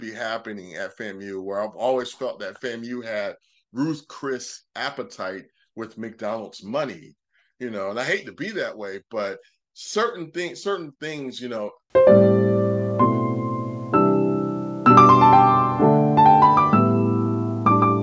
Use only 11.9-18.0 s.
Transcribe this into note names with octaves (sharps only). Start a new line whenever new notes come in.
C5
A2 G3 C4 D5
B2 A3 C4 E4 C6
C3 E3 G3 D4 E6
B2 G3 D4 E6
D6
C6
A5
G5
D3 A3 D4
A5
G5
B5
D6
A2 G3 B3 E4 E6
A2 G3 D4 D6
D6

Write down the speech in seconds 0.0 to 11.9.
be happening at FAMU, where I've always felt that FAMU had Ruth Chris appetite with McDonald's money. You know, and I hate to be that way, but certain things, certain things, you know,